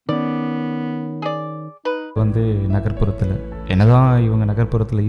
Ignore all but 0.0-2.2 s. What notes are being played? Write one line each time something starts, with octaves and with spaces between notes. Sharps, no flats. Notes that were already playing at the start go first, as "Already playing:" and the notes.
D#3 B3 C#4 D5
G#4 D5
D#4 B4